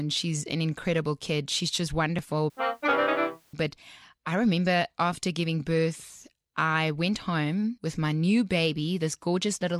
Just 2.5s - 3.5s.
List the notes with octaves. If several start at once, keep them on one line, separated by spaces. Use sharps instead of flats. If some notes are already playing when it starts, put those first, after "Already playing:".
A#3 C4
D4
C3 E3 B3 C#4
C4 D4
C#4 D#4
D4 E4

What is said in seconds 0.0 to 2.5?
and she's an incredible kid. She's just wonderful.